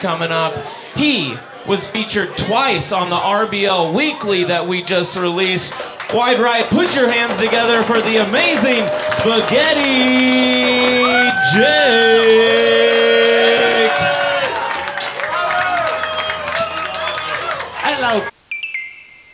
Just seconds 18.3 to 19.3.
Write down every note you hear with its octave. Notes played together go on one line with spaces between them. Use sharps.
D7
E7
C7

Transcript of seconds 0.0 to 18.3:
coming up. He was featured twice on the RBL Weekly that we just released. Wide right, put your hands together for the amazing Spaghetti Jake. Hello,